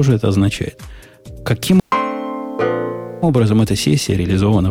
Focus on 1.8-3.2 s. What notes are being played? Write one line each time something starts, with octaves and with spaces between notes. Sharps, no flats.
A3 C4 D4 C6
A#2 F3 A4 B4 F#5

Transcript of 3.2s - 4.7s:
образом эта сессия реализована